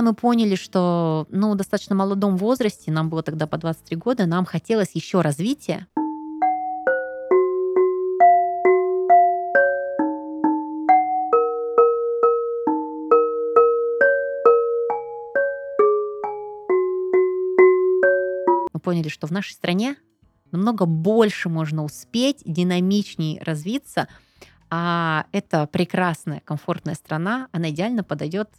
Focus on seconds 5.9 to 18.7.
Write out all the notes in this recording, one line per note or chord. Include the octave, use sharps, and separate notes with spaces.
D#4
F#5
C5
F#4
F#4
F5
F#4
F5
C#5
D#4
D#4
F#5
A#4
A#4
A#4
D#4
A#4
A#4
C#5
A#4
G#5
C#5
G#4
G#5
F#4
F#4
F#4
C#5
F4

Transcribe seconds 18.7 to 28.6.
мы поняли, что в нашей стране намного больше можно успеть, динамичнее развиться– а это прекрасная, комфортная страна, она идеально подойдет,